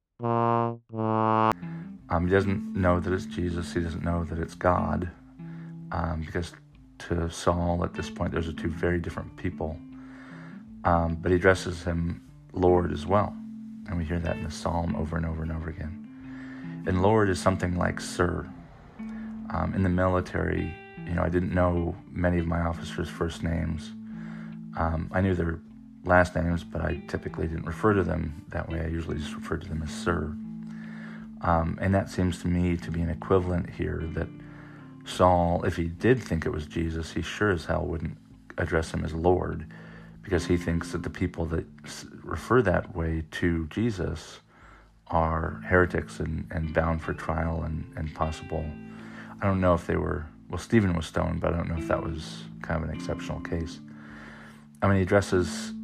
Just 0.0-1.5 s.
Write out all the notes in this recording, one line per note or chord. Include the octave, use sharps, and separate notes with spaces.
A#2
A2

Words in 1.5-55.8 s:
Um, he doesn't know that it's Jesus. He doesn't know that it's God, um, because to Saul at this point, those are two very different people. Um, but he addresses him Lord as well, and we hear that in the psalm over and over and over again. And Lord is something like Sir. Um, in the military, you know, I didn't know many of my officers' first names. Um, I knew their last names, but I typically didn't refer to them that way. I usually just referred to them as Sir. Um, and that seems to me to be an equivalent here that Saul, if he did think it was Jesus, he sure as hell wouldn't address him as Lord because he thinks that the people that refer that way to Jesus are heretics and, and bound for trial and, and possible. I don't know if they were, well, Stephen was stoned, but I don't know if that was kind of an exceptional case. I mean, he addresses